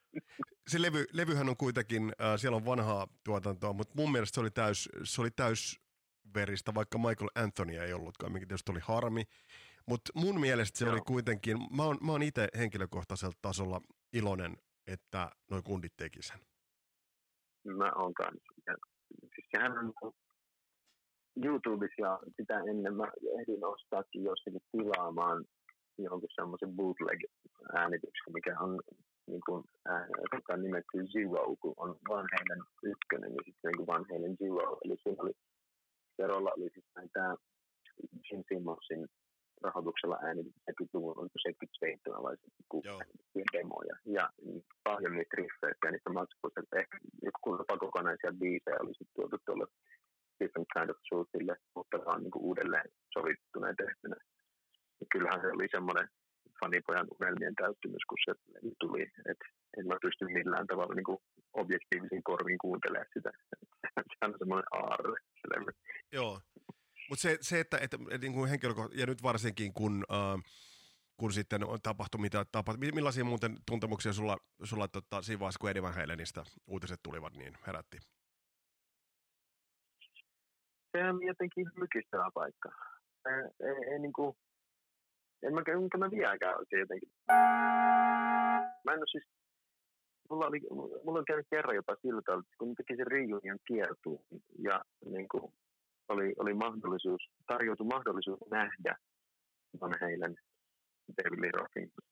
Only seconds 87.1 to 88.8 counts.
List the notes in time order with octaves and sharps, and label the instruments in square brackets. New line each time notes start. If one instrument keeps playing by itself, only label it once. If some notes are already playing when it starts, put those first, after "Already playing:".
[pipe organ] A#3 G#4 [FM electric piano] F#5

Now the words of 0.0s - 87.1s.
Se levy, levyhän on kuitenkin, äh, siellä on vanhaa tuotantoa, mutta mun mielestä se oli täys, se oli täys veristä, vaikka Michael Anthony ei ollutkaan, mikä tietysti oli harmi. Mutta mun mielestä se Joo. oli kuitenkin, mä oon, mä oon itse henkilökohtaisella tasolla iloinen, että noi kundit teki sen. Mä oon kanssa. Siis sehän on niinku YouTubessa ja sitä ennen mä ehdin ostaakin jostakin tilaamaan jonkun semmoisen bootleg-äänityksen, mikä on niin kuin, joka on nimetty Zero, kun on Van Halen ykkönen ja sitten niin Van Halen Zero. Eli siinä oli, Zerolla oli siis näitä Jim Simmonsin rahoituksella äänitetty 70-luvun, oliko 77 vai 76 Joo. äänitettyjä demoja. Ja paljon niitä riffejä ja niistä matskuista, että ehkä joku jopa kokonaisia biisejä oli sitten tuotu tuolle Different Kind of Truthille, mutta on niin kuin uudelleen sovittuna ja tehtynä. Ja kyllähän se oli semmoinen fanipojan unelmien täyttymys, kun se tuli, että en mä pysty millään tavalla niin kuin objektiivisin korvin kuuntelemaan sitä. Se on semmoinen aarre. Joo. Mutta se, se, että, että, että niin kuin henkilöko- ja nyt varsinkin kun, äh, kun sitten on tapahtui mitä tapahtui, mi- millaisia muuten tuntemuksia sulla, sulla tota, siinä vaiheessa, kun Eddie Van Halenista uutiset tulivat, niin herätti? se on jotenkin mykistävä paikka. Ei, ei, ei niin kuin, en mä, enkä mä vieläkään oikein jotenkin.